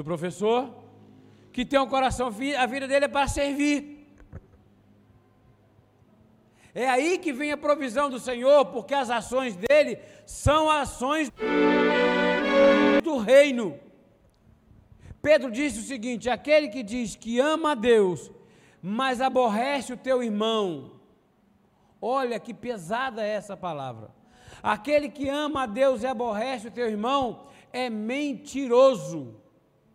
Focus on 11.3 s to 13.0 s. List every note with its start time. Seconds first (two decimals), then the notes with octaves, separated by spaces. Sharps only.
11.41 F#3 B3 D4 A4
11.91 B4
12.41 G#3 B3 D4 C#5